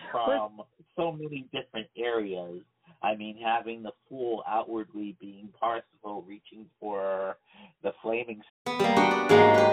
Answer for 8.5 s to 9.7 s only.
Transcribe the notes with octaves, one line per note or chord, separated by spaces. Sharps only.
B3
G3 A#3
B3 D4 F#4 G4 F#5 G5
D5
G#2 F#3 G#3 A#3 D#4
G4 B4